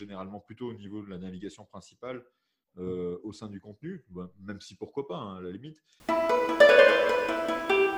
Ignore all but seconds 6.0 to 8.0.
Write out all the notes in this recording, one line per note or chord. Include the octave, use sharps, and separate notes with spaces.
E4
B4
E4
D5
B4 C#5
C5
E4 B4
B4
E4
E4
G4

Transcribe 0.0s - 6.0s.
généralement plutôt au niveau de la navigation principale euh, au sein du contenu, Bon, même si pourquoi pas, hein, à la limite.